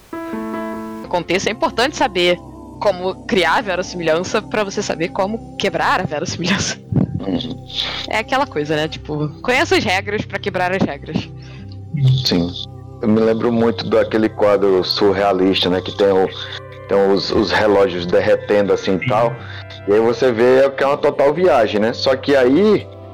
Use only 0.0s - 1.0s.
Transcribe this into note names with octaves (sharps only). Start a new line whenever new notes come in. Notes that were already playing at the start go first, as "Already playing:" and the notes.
E4
A3
E4
E4